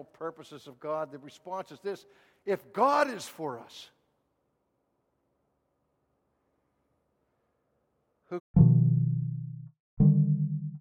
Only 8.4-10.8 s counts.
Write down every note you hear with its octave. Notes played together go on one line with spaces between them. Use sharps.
B2 D#3 F3
D3 D#3 G3